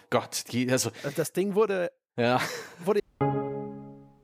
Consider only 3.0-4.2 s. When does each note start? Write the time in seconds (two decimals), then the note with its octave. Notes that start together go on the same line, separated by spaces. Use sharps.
3.21 C#3 G#3 C#4 G#4